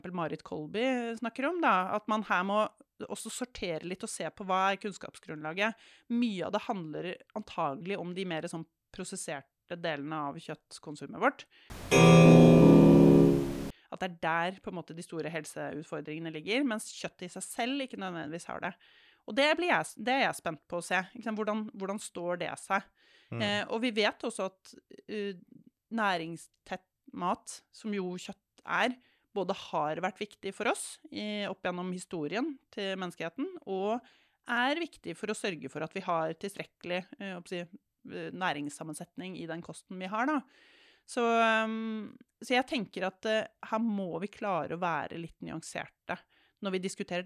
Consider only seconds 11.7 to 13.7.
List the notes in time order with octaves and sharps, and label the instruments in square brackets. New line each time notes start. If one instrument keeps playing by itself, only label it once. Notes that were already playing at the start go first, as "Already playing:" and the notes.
[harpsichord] E2 C3 A#4
[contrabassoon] B1
C#2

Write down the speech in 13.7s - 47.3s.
At det er der på en måte de store helseutfordringene ligger, mens kjøttet i seg selv ikke nødvendigvis har det. Og det, jeg, det er jeg spent på å se. Hvordan, hvordan, står det seg? Mm. Eh, og vi vet også at uh, næringstett mat, som jo kjøtt er, både har vært viktig for oss i, opp gjennom historien til menneskeheten, og er viktig for å sørge for at vi har tilstrekkelig uh, næringssammensetning i den kosten vi har. da. Så, um, så jeg tenker at uh, her må vi klare å være litt nyanserte når vi diskuterer.